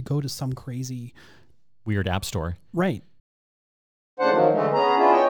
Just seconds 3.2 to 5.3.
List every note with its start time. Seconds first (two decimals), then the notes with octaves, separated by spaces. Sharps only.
4.20 A2 C#3 D4 C5 F#5
4.32 D#3 F3 F#3
4.52 D3 E3 G#3 A3
4.74 B3 C#4 G#4 A#5
4.98 B3 C#4 D4 E4 F4 G#4
5.12 C#5 D#5 G5